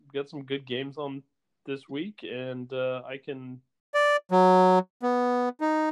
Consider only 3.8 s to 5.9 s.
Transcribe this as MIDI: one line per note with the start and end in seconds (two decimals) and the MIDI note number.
3.94 4.17 74
4.31 4.79 54
5.03 5.49 59
5.61 5.89 63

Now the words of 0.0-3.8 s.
got some good games on this week, and uh, I can.